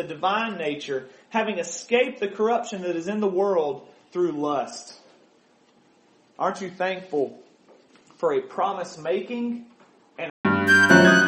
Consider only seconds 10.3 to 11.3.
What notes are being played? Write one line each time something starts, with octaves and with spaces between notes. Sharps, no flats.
G2
G6
F#2 F3 C#4 F#6
D#6 G#6